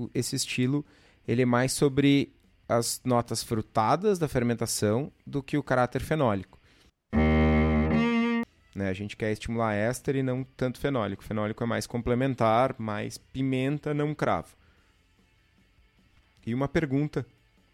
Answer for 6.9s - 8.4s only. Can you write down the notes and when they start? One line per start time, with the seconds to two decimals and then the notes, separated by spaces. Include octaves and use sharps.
7.14 D#2
7.94 A#3